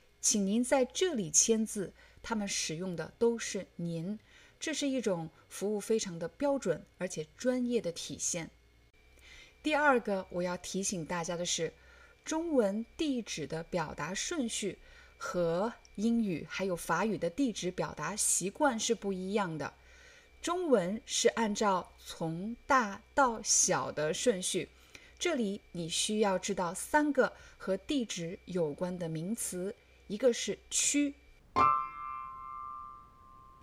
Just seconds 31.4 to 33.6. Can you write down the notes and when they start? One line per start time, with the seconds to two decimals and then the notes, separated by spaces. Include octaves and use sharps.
31.56 C6 D6 E6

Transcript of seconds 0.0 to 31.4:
“请您在这里签字”。他们使用的都是“您”。这是一种服务非常的标准而且专业的体现。第二个我要提醒大家的是，中文地址的表达顺序和英语还有法语的地址表达习惯是不一样的。中文是按照从大到小的顺序，这里你需要知道三个和地址有关的名词，一个是区